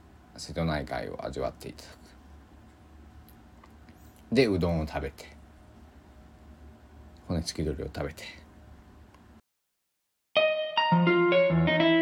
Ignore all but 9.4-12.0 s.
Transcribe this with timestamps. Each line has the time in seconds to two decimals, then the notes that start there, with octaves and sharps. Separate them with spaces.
10.37 D#5
10.77 A#5
10.92 F3
11.07 F4
11.32 C#5
11.50 E2
11.67 D#4
11.80 E4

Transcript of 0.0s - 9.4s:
瀬戸内海を味わっていただく。でうどんを食べて骨付き鳥を食べて。